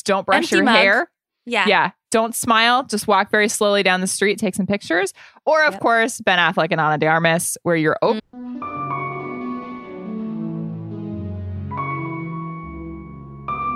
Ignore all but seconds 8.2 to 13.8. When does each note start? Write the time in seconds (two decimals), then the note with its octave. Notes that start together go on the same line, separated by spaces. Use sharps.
8.33 B3
8.55 D4
8.62 D6
8.76 C#3
8.90 C#6
8.98 D4
9.19 B3
9.41 B3
9.62 D4
9.83 F#3
10.05 A3
10.26 E3
10.48 A2
10.69 E3
10.91 G#3
11.13 F#2
11.34 G#3
11.55 C#3
11.71 B5
11.77 E4 C#6
11.99 E3
12.19 E3
12.41 E3
12.63 C#2
12.84 C#2
13.06 C#2
13.27 C#2
13.48 B3 D6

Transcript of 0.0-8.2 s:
Don't brush Empty your mug. hair. Yeah. Yeah. Don't smile. Just walk very slowly down the street, take some pictures. Or, of Yep. course, Ben Affleck and Ana de Armas, where you're Mm.